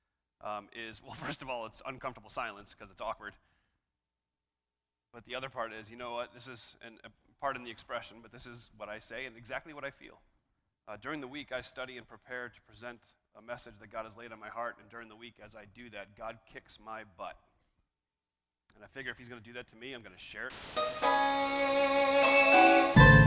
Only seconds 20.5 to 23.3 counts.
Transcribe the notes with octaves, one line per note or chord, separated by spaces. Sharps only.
D#5
C#4 D#5 G#5 B5
E5 C#6 E7
E4 G4 F#5
G#1 C#3 A3 C5 A5 B5 A6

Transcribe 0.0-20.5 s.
um, is well, first of all, it's uncomfortable silence because it's awkward. But the other part is, you know what, this is, and uh, pardon the expression, but this is what I say and exactly what I feel. Uh, during the week, I study and prepare to present a message that God has laid on my heart, and during the week, as I do that, God kicks my butt. And I figure if He's going to do that to me, I'm going to share